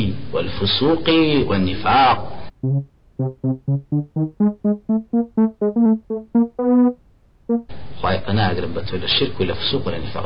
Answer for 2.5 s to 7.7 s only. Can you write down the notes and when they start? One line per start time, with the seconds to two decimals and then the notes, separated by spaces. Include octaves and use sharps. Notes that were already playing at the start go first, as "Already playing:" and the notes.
2.63 C3
2.71 C#3
3.19 C3
3.44 C3
3.68 C#3
3.92 D3
4.16 D#3
4.40 G#3
4.64 G#3
4.89 A3
5.13 A#3
5.37 A3
5.61 G#3
5.76 A#3
5.86 A3
6.10 A3
6.35 A#3
6.59 B3
7.49 A#3